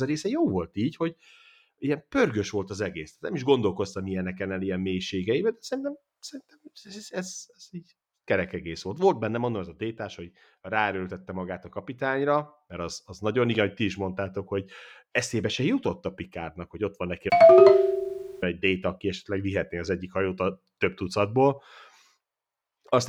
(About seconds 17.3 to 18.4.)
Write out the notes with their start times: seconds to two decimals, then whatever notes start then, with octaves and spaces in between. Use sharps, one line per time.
17.32 F5
17.41 E5
17.49 F#4
17.58 G4
17.67 D#5